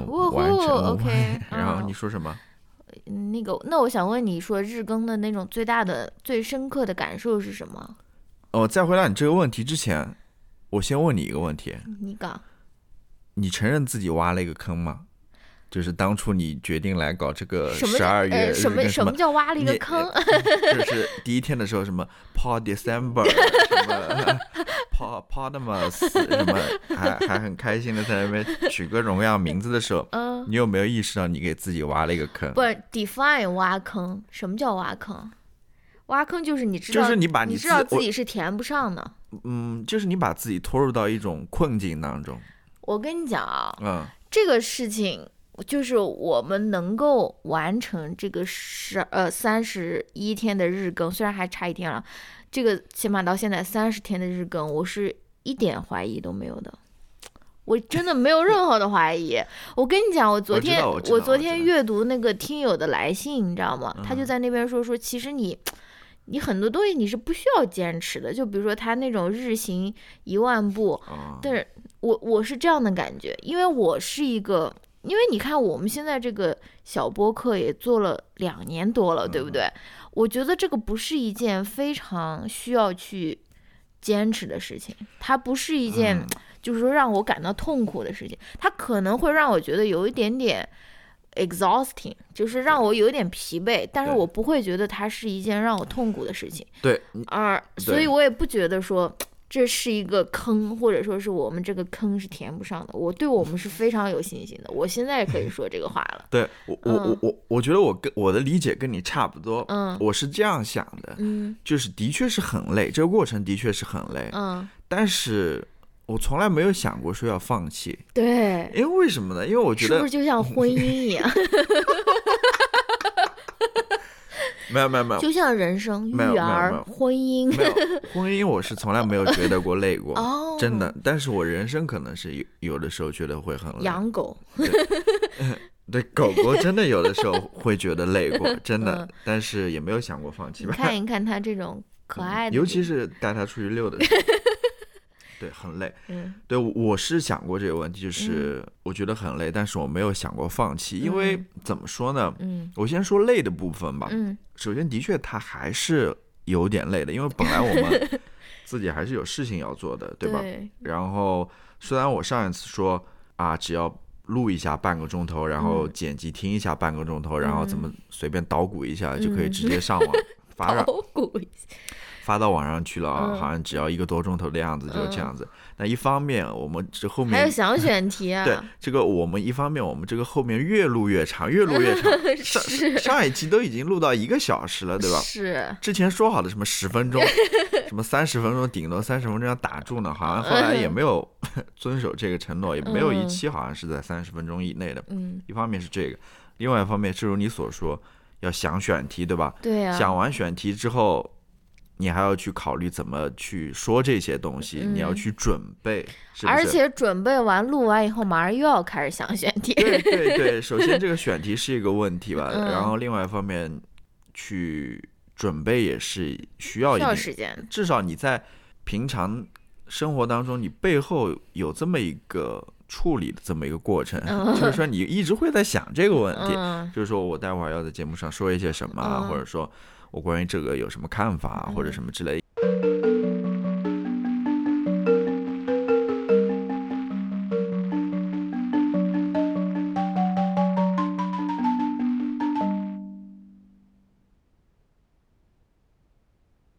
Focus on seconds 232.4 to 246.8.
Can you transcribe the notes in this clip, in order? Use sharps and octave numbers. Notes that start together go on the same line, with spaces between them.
A#4
F#3 B4
D4 A#4
B3 A4
F#3
F#3
F#3
D4 G#4
B3
B3
D4
D4
F#3
C4 A#4
C4
C4
C4 B4
C4 A#4
C4 G#4
G3 A#4
C4
C4
C4
G3
G3
F#3 A#4
F#3
D4
F#3
D4
B3
D4
F#3
D4
D4 D#5
F#3
D4
F#3 G5
F#3 F#5
F#3 G5
F#3 G#5
F#3 A#5
D4 C6
F#3 B5
B5
D4
A#5
B3
A5
D4 A5
B3
D4
D4 A#5
A5
G3